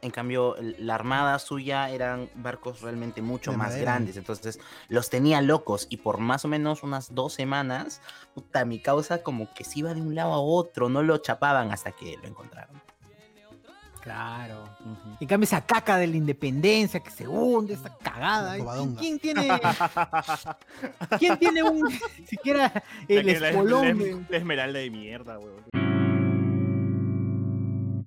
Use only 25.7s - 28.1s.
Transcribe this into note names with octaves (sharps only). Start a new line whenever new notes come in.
G#2 C3 F#3 C#4 E4